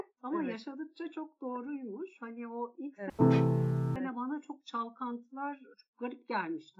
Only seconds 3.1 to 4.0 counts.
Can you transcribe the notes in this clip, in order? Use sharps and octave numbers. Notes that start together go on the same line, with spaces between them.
C3 E3 A3